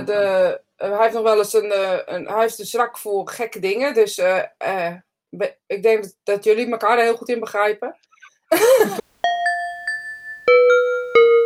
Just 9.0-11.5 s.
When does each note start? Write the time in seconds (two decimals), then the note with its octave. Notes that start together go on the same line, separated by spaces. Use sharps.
9.24 F5
9.46 A6
9.87 A6
10.48 B4
10.70 F6
11.15 A#4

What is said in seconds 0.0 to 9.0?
de, eh, hij heeft nog wel eens een, eh, een. Hij heeft een zwak voor gekke dingen. Dus eh, eh, ik denk dat, jullie elkaar er heel goed in begrijpen.